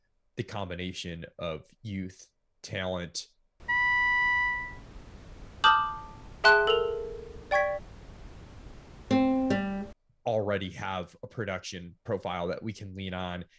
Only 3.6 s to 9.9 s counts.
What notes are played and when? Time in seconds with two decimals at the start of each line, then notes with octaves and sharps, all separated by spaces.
3.70 B5
5.64 A5 D6 D#6 F6 G6 F#7
6.44 G#4 E5 G5 A5 C6 F#6
6.67 A4 A#4 F7
7.51 D5 G5 C#6 G#6 B6
9.11 C4
9.50 G3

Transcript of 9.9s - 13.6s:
already have a production profile that we can lean on.